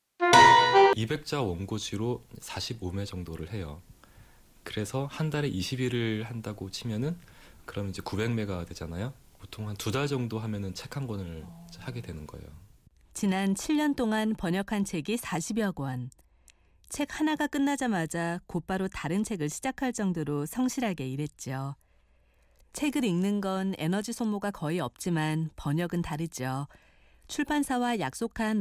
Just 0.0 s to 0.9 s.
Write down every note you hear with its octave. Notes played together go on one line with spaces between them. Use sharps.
F4
B4 A#5
G4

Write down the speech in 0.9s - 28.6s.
200자 원고지로 45매 정도를 해요. 그래서 한 달에 20일을 한다고 치면은 그럼 이제 900매가 되잖아요. 보통 한두달 정도 하면은 책한 권을 하게 되는 거예요. 지난 7년 동안 번역한 책이 40여 권. 책 하나가 끝나자마자 곧바로 다른 책을 시작할 정도로 성실하게 일했죠. 책을 읽는 건 에너지 소모가 거의 없지만 번역은 다르죠. 출판사와 약속한